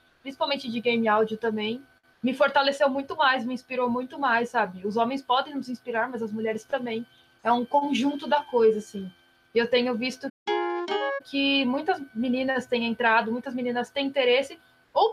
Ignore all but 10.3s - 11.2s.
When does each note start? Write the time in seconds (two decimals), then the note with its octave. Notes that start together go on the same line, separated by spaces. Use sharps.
10.47 F4 G#4 A#4
10.88 D#4 G4 G#4
11.00 C#5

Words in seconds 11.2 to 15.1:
que muitas meninas têm entrado, muitas meninas têm interesse, ou